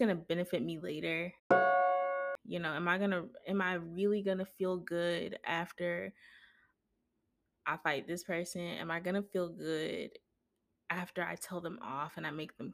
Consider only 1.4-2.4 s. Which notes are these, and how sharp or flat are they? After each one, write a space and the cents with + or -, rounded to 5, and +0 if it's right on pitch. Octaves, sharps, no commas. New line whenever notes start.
C#5 +0 F#5 -35